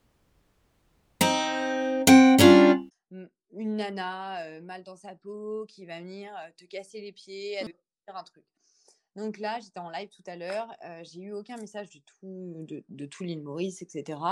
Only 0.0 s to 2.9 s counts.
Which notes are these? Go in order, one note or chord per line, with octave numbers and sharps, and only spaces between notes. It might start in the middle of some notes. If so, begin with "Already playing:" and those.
C4 D#4
C4 F#5 G5
G3 C#4 D4 F4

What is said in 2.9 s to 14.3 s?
une nana mal dans sa peau qui va venir te casser les pieds, elle faire un truc. Donc là, j'étais en live tout à l'heure. j'ai eu aucun message du tout, de, de tout l'île Maurice, etc.